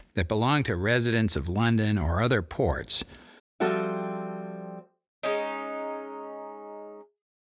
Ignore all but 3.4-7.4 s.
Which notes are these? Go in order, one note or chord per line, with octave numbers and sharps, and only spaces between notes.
F3 G3 C4 F#4 A4 E5
G#3 C#4 D#4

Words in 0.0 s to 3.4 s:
that belonged to residents of London or other ports,